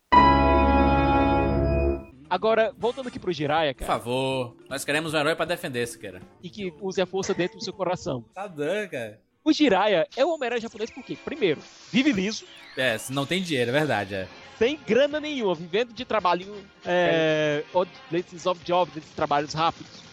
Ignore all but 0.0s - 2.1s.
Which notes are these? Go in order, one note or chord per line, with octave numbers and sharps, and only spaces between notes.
G#1 C#2 C#4 E4 B5 D#7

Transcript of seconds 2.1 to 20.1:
Agora, voltando aqui pro Jiraiya, Por cara, favor, nós queremos um herói pra defender esse cara. e que use a força dentro do seu coração. Tá dando, cara. O Jiraiya é o Homem-Aranha japonês por quê? Primeiro, vive liso, É, se não tem dinheiro, é verdade, é. Sem grana nenhuma, vivendo de trabalhinho, é, odd- desses off-jobs, desses trabalhos rápidos.